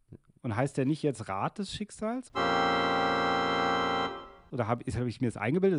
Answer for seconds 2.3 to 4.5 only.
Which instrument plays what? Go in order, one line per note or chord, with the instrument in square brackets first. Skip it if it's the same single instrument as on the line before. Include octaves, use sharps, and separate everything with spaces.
[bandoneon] F2 A#2 C#4 G4 C6 E6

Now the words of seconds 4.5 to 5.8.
Oder habe hab ich mir das eingebildet?